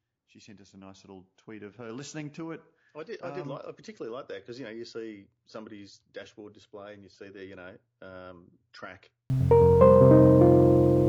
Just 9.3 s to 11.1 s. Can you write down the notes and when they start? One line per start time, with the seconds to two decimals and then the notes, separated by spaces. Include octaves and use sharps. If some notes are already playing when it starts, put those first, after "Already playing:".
Already playing: C3
9.41 F2
9.51 A#4
9.61 F2
9.81 G3 C5
10.01 C3
10.11 D#4
10.21 F2
10.41 F4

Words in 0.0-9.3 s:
she sent us a nice little tweet of her listening to it. I did. I did Um, like. I particularly like that because you know you see somebody's dashboard display and you see their you know um, track